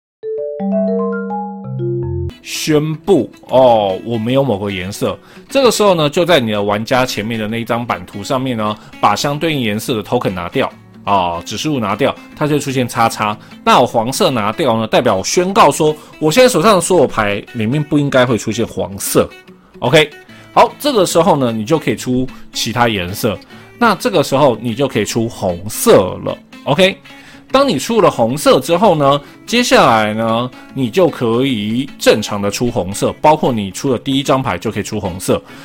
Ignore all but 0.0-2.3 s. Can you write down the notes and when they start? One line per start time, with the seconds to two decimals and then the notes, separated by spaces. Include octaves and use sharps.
0.23 A4
0.38 D5
0.60 G3
0.72 E5
0.88 A#4
0.99 C6
1.12 F6
1.30 G#5
1.64 C3
1.79 F4
2.03 F2